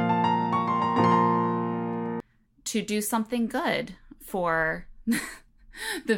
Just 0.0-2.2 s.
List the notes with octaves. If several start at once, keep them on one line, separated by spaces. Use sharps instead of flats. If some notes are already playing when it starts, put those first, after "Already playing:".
Already playing: A#2 F3 F5
A5
A#5
C#6
C6
A#5
A#2 F3 A#5
C6
A#5